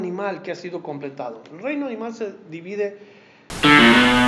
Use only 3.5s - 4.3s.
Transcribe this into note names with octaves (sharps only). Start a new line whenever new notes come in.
D3
A#2
B2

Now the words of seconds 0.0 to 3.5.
animal que ha sido completado. El reino animal se divide